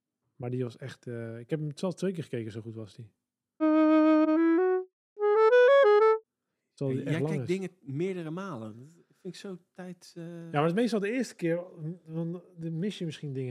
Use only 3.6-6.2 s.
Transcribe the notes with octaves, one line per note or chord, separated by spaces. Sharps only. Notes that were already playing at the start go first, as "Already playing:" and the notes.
Already playing: D#4
D#4
E4
F#4
G#4
A4
B4
C#5
G#4
A4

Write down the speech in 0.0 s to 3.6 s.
Maar die was echt... eh, ik heb hem zelfs twee keer gekeken, zo goed was die.